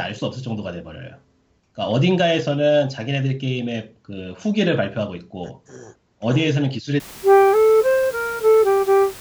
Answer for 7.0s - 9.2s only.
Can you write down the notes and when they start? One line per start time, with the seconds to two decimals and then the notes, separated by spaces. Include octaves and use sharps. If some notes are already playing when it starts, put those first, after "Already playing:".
7.24 G4
7.53 A4
7.82 C5
8.12 A#4
8.42 A4
8.64 G4
8.86 G4